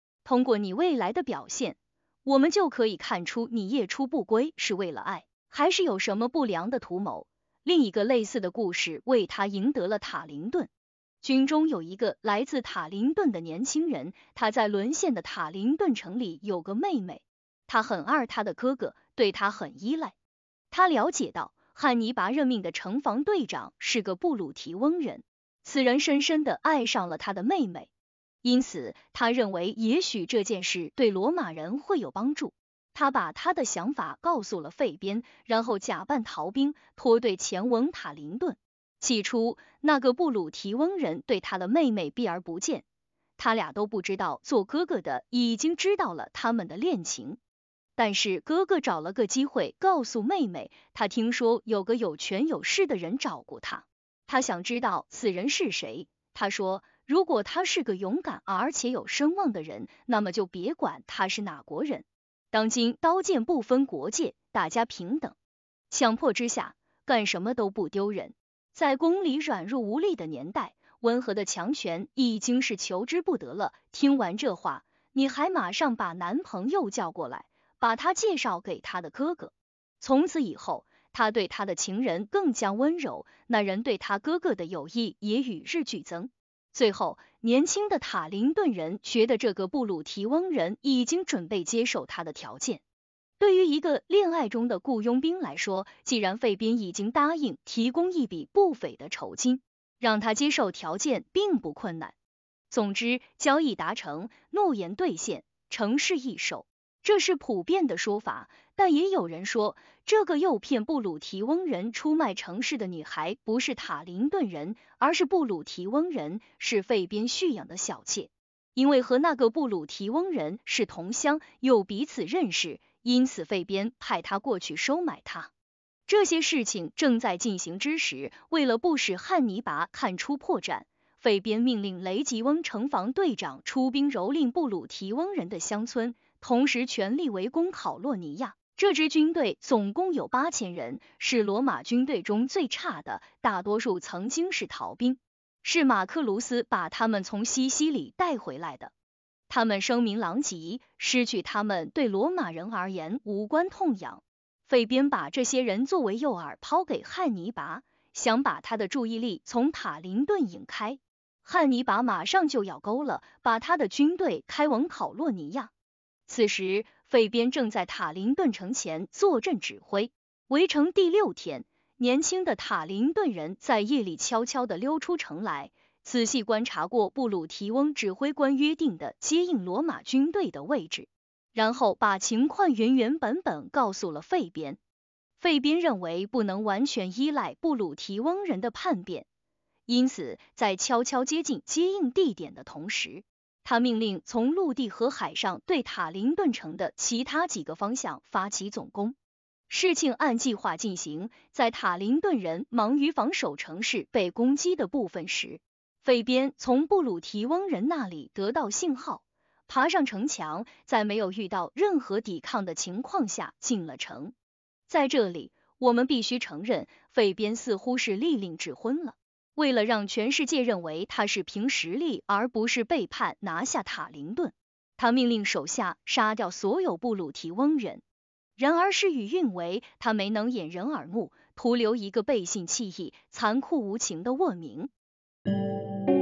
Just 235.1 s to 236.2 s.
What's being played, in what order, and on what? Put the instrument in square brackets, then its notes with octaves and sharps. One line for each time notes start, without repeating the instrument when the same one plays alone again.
[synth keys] A2 C3 G3
[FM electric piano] C#4 F#4